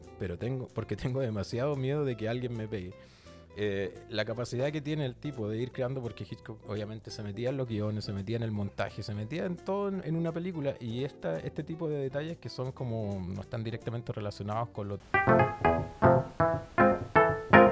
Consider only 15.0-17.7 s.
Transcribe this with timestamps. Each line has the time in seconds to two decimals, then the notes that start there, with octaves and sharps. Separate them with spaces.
15.14 G4
15.27 C3 F3 A3
15.39 G#4
15.65 E2 G#4
16.02 C3 F3 A3
16.40 E3
16.78 G#3 C4 F4
17.16 E3 A4
17.53 G#3 C4 F4 A#4